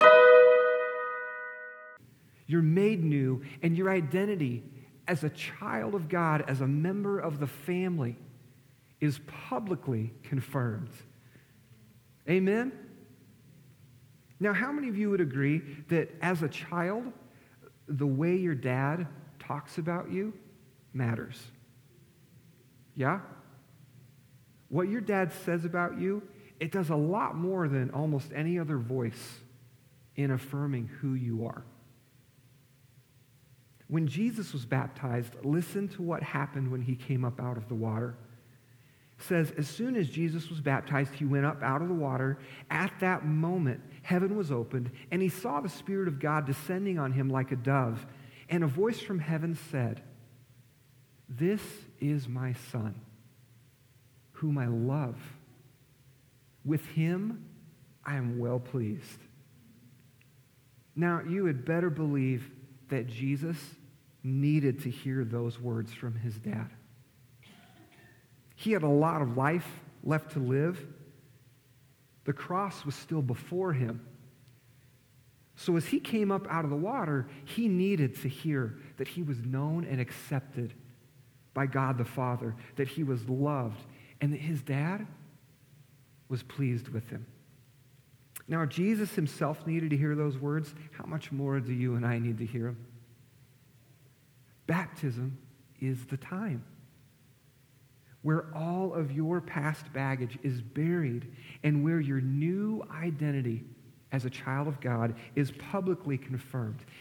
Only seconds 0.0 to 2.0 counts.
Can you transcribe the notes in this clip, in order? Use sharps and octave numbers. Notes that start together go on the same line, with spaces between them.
B4 D#5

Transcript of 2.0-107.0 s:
You're made new, and your identity as a child of God, as a member of the family, is publicly confirmed. Amen? Now, how many of you would agree that as a child, the way your dad talks about you matters? Yeah? What your dad says about you, it does a lot more than almost any other voice in affirming who you are. When Jesus was baptized, listen to what happened when he came up out of the water. It says, as soon as Jesus was baptized, he went up out of the water. At that moment, heaven was opened, and he saw the Spirit of God descending on him like a dove. And a voice from heaven said, This is my Son, whom I love. With him I am well pleased. Now, you had better believe that Jesus needed to hear those words from his dad. He had a lot of life left to live. The cross was still before him. So as he came up out of the water, he needed to hear that he was known and accepted by God the Father, that he was loved, and that his dad was pleased with him. Now, Jesus himself needed to hear those words. How much more do you and I need to hear them? Baptism is the time where all of your past baggage is buried and where your new identity as a child of God is publicly confirmed.